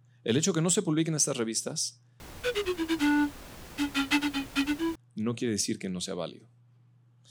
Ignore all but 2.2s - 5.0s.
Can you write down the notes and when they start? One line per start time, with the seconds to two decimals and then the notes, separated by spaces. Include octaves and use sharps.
2.44 B4
2.55 G#4
2.66 F#4
2.78 E4
2.88 E4
3.00 D4
3.78 D4
3.95 C#4
4.11 D4
4.22 D4
4.34 C#4
4.56 C#4
4.67 D4
4.79 E4